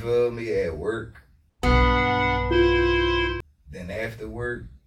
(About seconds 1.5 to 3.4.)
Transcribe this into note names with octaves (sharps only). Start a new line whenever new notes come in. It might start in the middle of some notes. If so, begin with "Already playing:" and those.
B1 G2 B3 D4 F#5
E4 F4 C5 C6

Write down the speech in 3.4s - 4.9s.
then after work,